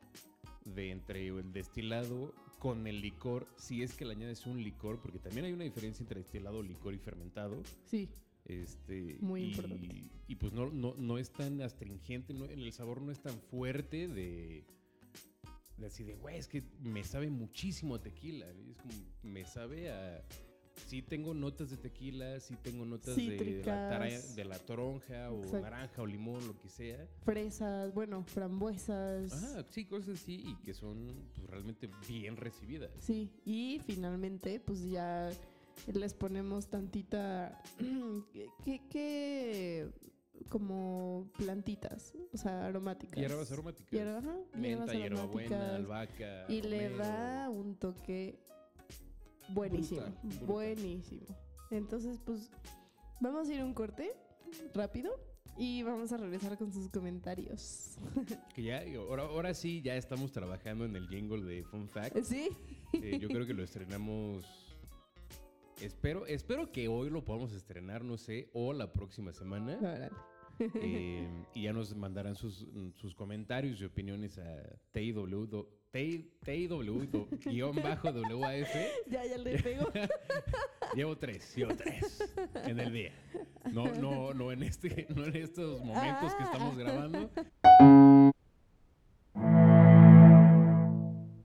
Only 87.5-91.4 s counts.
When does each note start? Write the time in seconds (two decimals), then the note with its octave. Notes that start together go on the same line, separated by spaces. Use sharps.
87.64 F#5
87.79 C#3
89.38 A2 E3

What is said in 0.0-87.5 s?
de entre el destilado con el licor, si es que le añades un licor, porque también hay una diferencia entre destilado, licor y fermentado. Sí, Este, Muy y, importante. Y pues no, no, no es tan astringente, no- el sabor no es tan fuerte de, de así de, güey, es que me sabe muchísimo a tequila. Es como, me sabe a... Sí tengo notas de tequila, sí tengo notas de, de la, Cítricas. tara- de la toronja o Exacto. naranja o limón, lo que sea. fresas, bueno, frambuesas. Ah, sí, cosas así y que son pues, realmente bien recibidas. Sí, y finalmente, pues ya les ponemos tantita. ¿Qué, qué- como plantitas, o sea, aromáticas. Hierbas aromáticas. Hierba- ajá, Menta, hierbabuena, albahaca. Y le da un toque buenísimo. Buenísimo. Entonces, pues, vamos a ir a un corte rápido y vamos a regresar con sus comentarios. Que ya, ahora, ahora sí, ya estamos trabajando en el jingle de Fun Fact. ¿Sí? Eh, yo creo que lo estrenamos. Espero, espero que hoy lo podamos estrenar, no sé, o la próxima semana. Órale. Eh, y ya nos mandarán sus, sus comentarios y opiniones a TIW, TIW-WAF. Ya, ya le pego. Llevo tres, llevo tres en el día. No, no, no en este, no en estos momentos que estamos grabando.